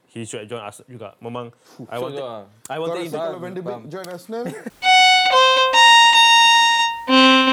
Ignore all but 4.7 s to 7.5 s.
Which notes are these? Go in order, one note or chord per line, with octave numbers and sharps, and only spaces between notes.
F#5
C5
A#5
A#5
C4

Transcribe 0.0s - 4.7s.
he should join us juga. Memang I so wanted juga. I wanted him to kalau Van de Beek join Arsenal,